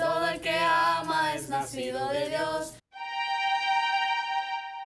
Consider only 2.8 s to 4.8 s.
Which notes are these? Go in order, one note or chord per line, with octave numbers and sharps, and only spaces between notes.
G5 A#5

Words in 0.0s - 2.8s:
todo el que ama es nacido de Dios.